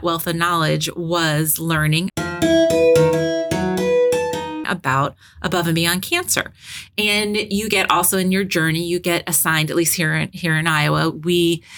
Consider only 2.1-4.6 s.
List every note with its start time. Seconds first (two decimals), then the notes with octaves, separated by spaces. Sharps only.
2.17 F3
2.42 E4
2.70 B4
2.95 D#3
3.13 E4
3.51 F#3
3.77 B4
4.12 A5
4.33 D#4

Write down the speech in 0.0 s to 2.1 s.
wealth of knowledge was learning